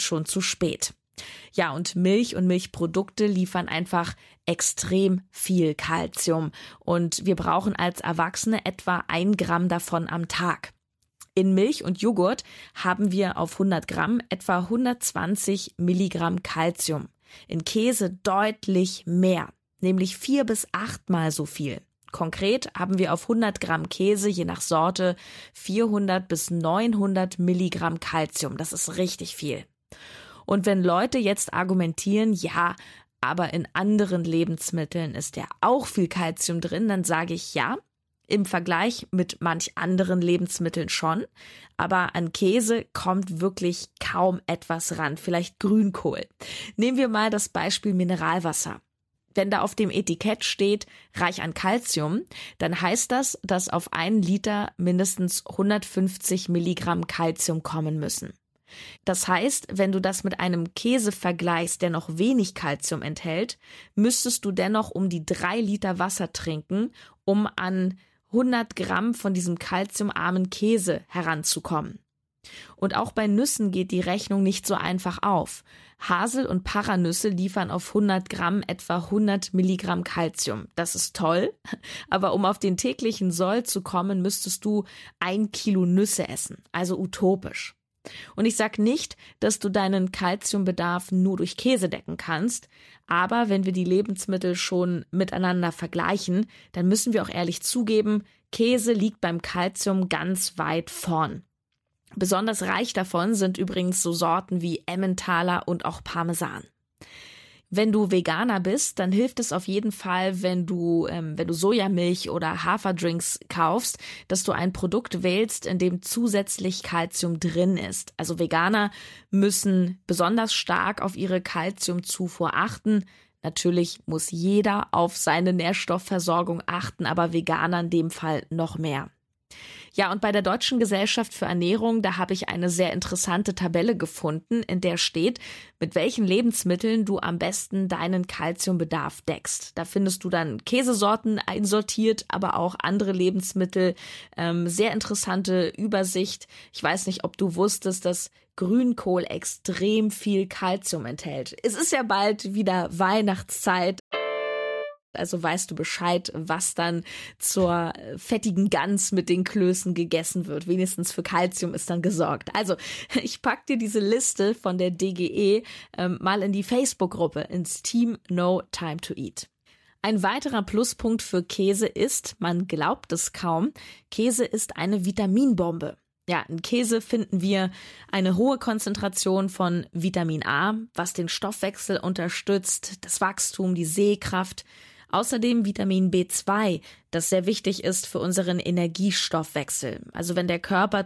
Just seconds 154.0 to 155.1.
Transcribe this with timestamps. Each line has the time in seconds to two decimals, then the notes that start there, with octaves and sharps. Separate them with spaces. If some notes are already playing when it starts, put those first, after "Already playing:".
154.14 A4 C5 D5 E5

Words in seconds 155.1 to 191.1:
also weißt du Bescheid, was dann zur fettigen Gans mit den Klößen gegessen wird. Wenigstens für Kalzium ist dann gesorgt. Also ich pack dir diese Liste von der DGE ähm, mal in die Facebook-Gruppe ins Team No Time to Eat. Ein weiterer Pluspunkt für Käse ist, man glaubt es kaum, Käse ist eine Vitaminbombe. Ja, in Käse finden wir eine hohe Konzentration von Vitamin A, was den Stoffwechsel unterstützt, das Wachstum, die Sehkraft. Außerdem Vitamin B2, das sehr wichtig ist für unseren Energiestoffwechsel. Also wenn der Körper